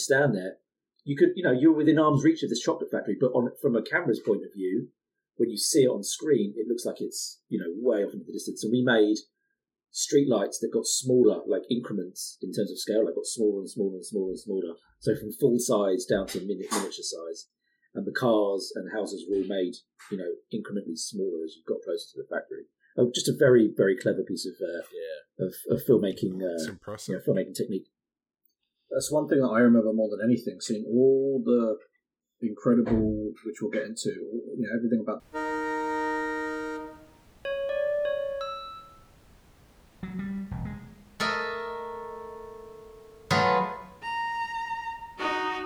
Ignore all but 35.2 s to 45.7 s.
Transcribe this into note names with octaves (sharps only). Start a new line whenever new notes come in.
D#4 A#4
C#5
D5
C#5
E6
F#3
G3
E1
G#3
A3 A4 A#4 D#5
F#3 A3 F4 G#4 B4
A#5
D#4 F#4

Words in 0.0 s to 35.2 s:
stand there, you could you know you're within arm's reach of this chocolate factory, but on from a camera's point of view, when you see it on screen, it looks like it's you know way off into the distance. And we made streetlights that got smaller, like increments in terms of scale, like got smaller and smaller and smaller and smaller. So from full size down to mini- miniature size. And the cars and houses were all made, you know, incrementally smaller as you got closer to the factory. Oh, just a very, very clever piece of uh, yeah. of, of filmmaking. Uh, it's impressive. You know, filmmaking technique. That's one thing that I remember more than anything. Seeing all the incredible, which we'll get into, you know, everything about